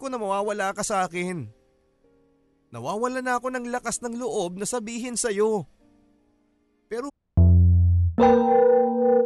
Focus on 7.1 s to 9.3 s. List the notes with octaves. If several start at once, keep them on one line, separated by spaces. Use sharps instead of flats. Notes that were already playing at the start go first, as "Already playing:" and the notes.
F2
A#3 A#4 B4 G5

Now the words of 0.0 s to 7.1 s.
ko na mawawala ka sa akin. Nawawala na ako ng lakas ng loob na sabihin sa iyo. Pero